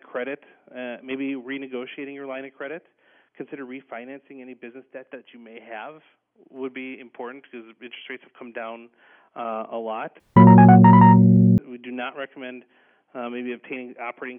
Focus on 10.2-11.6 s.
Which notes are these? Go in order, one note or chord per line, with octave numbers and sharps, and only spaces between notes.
A#2 F#3 A#3 B5
A#5
G#5
F#5
A#5
B5
A#5